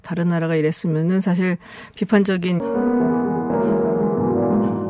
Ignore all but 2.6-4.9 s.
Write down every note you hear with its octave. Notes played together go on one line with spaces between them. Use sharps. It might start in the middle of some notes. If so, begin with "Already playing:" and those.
Already playing: A#3 C#4
G#3 B3
E3 G#3
E3 G#3
F#3 A#3
E3 G#3
E3 G#3
E3 G#3
G#2 B2
A#2
G#2